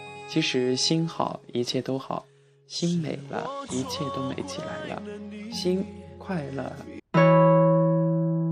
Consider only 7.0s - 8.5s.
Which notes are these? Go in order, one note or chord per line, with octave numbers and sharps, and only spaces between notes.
E3 C#5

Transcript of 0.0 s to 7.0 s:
其实心好，一切都好；心美了，一切都美起来了；心快乐了，